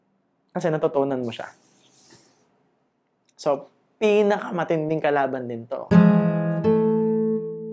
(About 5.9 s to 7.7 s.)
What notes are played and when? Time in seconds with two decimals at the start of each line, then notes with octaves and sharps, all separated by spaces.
5.91 E3 F3 G#3
6.64 A3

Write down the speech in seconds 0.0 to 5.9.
Kasi natutunan mo siya. So, pinakamatinding kalaban din to.